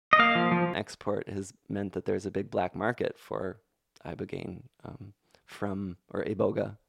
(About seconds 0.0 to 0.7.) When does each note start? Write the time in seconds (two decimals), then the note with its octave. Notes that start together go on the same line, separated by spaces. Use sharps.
0.13 D#5
0.19 A#3 F5
0.35 F3
0.51 F3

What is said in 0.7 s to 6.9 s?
export has meant that there's a big black market for ibogaine um, from or iboga